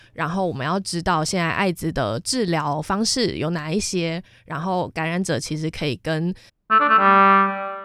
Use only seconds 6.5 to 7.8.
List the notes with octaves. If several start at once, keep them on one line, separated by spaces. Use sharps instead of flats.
A3
D4
A3
G3